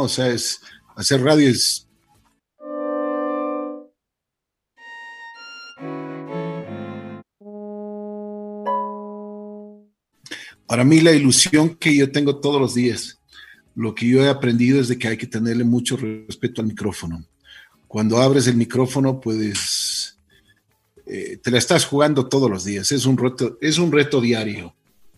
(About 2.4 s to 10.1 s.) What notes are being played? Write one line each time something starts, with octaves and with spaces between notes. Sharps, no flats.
B3 D4 C5 D5
A#5
F6
D#3 C#4 E4 F#4 B4
E3 F3 C#4 E4 A4 C#5
G#2 D#3 A3 C4 F4
G#3
C#5 B5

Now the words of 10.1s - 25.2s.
para mí la ilusión que yo tengo todos los días. Lo que yo he aprendido es de que hay que tenerle mucho respeto al micrófono. Cuando abres el micrófono, puedes eh, te la estás jugando todos los días, es un reto, es un reto diario.